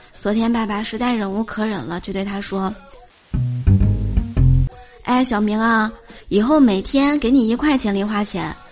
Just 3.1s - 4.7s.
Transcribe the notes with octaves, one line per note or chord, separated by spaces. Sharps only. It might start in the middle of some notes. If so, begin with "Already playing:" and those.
B2
G2
G1 G#2
A#3
F1 C3